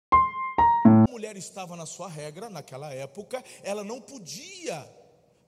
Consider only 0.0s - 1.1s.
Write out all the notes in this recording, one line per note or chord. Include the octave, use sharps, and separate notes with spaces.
C6
A#5
A2